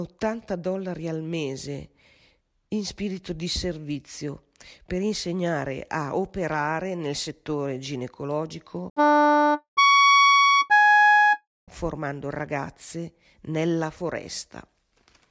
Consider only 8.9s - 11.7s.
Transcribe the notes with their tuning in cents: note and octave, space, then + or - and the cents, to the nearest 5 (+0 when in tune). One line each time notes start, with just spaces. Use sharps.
D4 +15
C#6 +20
G#5 +10